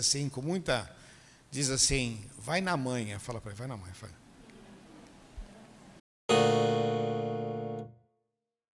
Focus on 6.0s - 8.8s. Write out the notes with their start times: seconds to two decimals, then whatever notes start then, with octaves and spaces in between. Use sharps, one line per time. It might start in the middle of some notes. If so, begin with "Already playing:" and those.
6.29 D2 A#2 F#4 D#6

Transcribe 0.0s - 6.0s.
assim, com muita. Diz assim: vai na manhã. Fala para ele, vai na manhã. Fala.